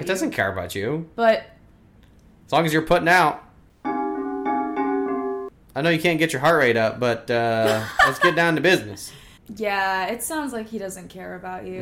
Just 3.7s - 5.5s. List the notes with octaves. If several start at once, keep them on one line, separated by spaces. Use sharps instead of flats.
C4 D#4 G4 G#5
C#4 G4
C4 D#4 G#4 G#5
C#4 G4 G#5
C4 G4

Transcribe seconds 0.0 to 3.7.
He doesn't care about you. But As long as you're putting out.